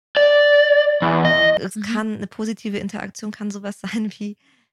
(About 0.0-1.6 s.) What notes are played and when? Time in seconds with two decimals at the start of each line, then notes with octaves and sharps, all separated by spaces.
0.17 D5
1.02 E2
1.25 D#5